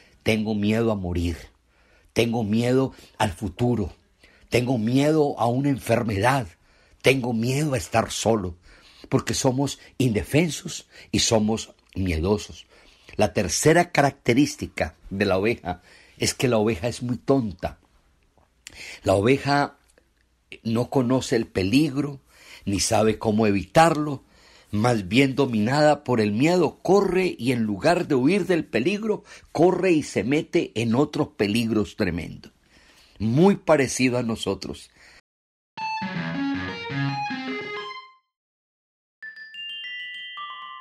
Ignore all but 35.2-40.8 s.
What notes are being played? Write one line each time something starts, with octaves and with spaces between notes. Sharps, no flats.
A5
F#3
E2
C#4
F#2
A#4
C#3
G#5
C4
G#4
G#4
C6
A6
A6
F7
G7
B6
F#7
G7
D6
C6
C6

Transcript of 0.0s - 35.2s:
tengo miedo a morir, tengo miedo al futuro, tengo miedo a una enfermedad, tengo miedo a estar solo, porque somos indefensos y somos miedosos. La tercera característica de la oveja es que la oveja es muy tonta. La oveja no conoce el peligro, ni sabe cómo evitarlo, más bien dominada por el miedo, corre y en lugar de huir del peligro, corre y se mete en otros peligros tremendos. Muy parecido a nosotros.